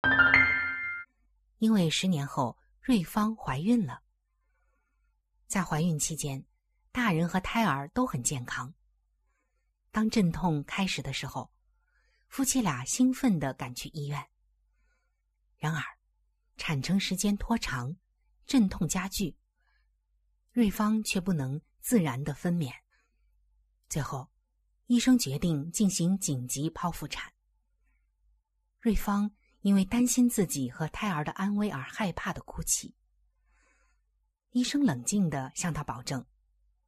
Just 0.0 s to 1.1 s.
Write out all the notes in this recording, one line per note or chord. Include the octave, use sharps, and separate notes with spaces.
G6
A6
F6
G6
C7